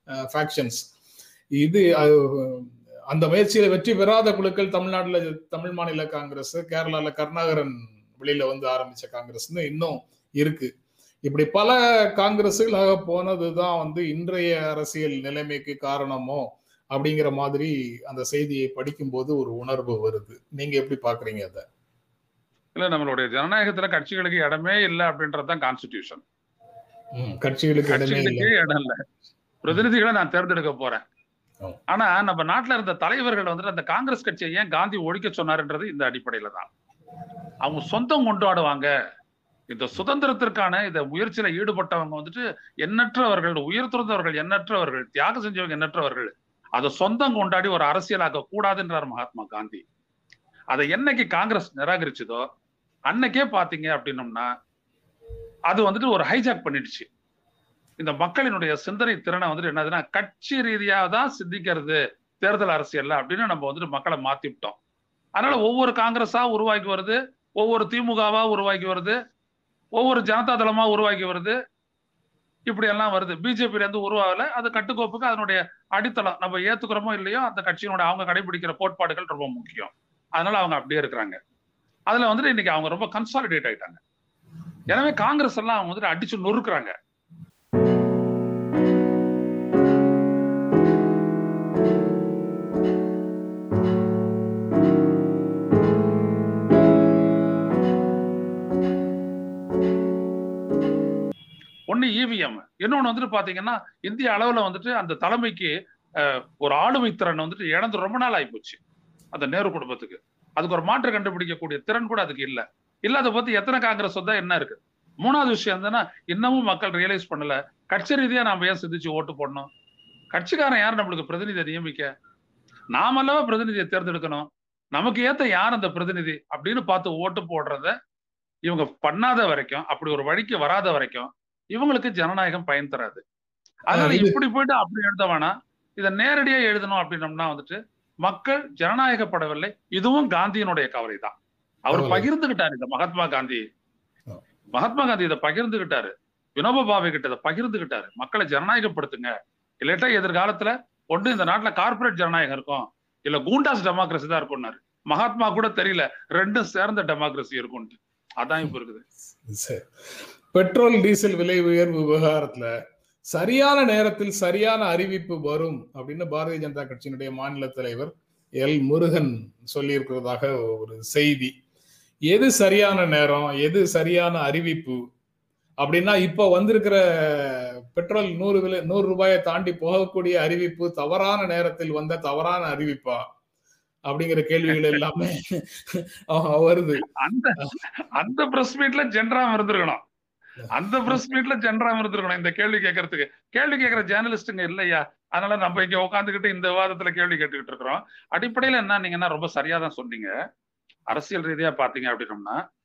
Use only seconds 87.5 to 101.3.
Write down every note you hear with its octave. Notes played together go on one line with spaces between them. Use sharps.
B2 F#3 A3
F#3 B3 D#4
C#3 G#3 C#4 F#4
E3 G#3 D#4 F#4
D#3 F#3 A3 E4
F#3 A3 D#4 F#4
A2 F#3 A3
D#3 F#3 C#4 E4
A2 E3 G#3
E3 G#3 C#4 E4
F#3 B3 F#4
F#3 C#4 F#4
F#3 A3 C#4 F#4
D#3 G#3 C#4